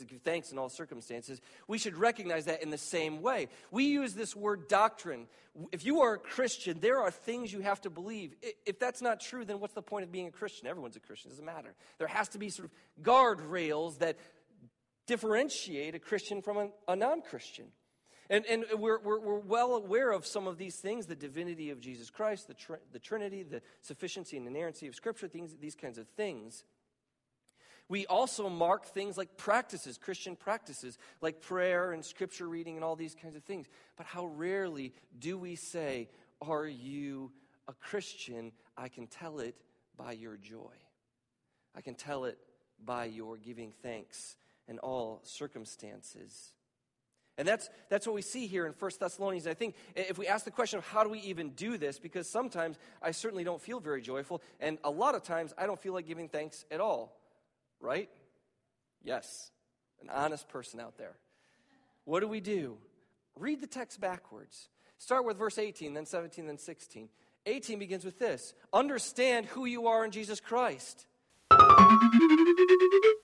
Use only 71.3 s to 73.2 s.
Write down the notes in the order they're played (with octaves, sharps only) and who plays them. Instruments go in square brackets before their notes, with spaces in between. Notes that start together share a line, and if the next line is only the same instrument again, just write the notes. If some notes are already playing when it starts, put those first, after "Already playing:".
[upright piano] E6
D#6
D6
[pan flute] G3 [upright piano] C#6
[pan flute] A3
A#3
A#3
E4
D#4
E4
F4
F#4
F#4
F#4
G4
A4